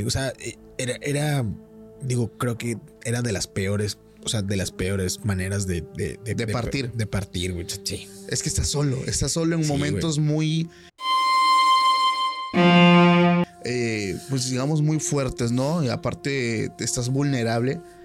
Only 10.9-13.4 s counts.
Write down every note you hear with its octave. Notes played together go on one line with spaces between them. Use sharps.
C6
F3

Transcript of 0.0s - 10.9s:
O sea, eh, era, era, digo, creo que era de las peores, o sea, de las peores maneras de, de, De partir. De partir, güey. Sí. Es que estás solo, estás solo en Sí, momentos muy,